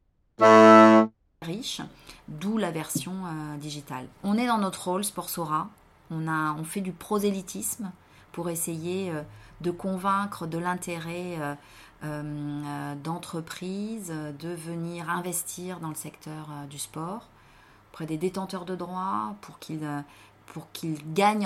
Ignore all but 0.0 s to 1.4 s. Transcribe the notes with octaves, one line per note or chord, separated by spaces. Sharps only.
A2 A3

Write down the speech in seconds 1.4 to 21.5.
riche, d'où la version euh, digitale. On est dans notre rôle Sportsora, on, on fait du prosélytisme pour essayer euh, de convaincre de l'intérêt d'entreprises de venir investir dans le secteur du sport auprès des détenteurs de droits pour qu'ils pour qu'ils gagnent